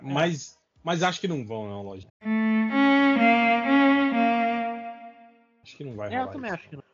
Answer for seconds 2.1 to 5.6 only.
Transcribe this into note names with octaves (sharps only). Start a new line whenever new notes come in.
A3
C#4
A#3
C#4
A#3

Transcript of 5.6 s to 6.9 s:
Acho que não vai É, eu também isso. acho que não.